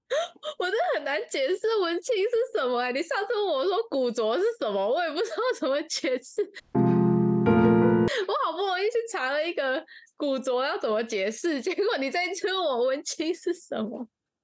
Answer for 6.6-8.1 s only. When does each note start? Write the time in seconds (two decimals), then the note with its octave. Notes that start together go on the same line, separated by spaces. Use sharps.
6.75 C3 F3 G#3
7.46 A#2 F3 A3 A#4
7.65 A#4
7.82 B4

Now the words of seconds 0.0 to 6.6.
我真的很难解释文青是什么哎、欸！你上次问我说古着是什么，我也不知道怎么解释。